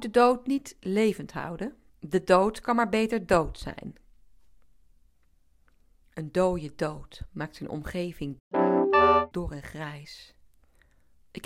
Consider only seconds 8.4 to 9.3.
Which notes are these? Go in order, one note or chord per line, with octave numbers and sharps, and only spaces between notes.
F#3 C4 D4 E4 G4
E2 D5 A5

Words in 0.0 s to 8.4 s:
de dood niet levend houden. De dood kan maar beter dood zijn. Een dode dood maakt zijn omgeving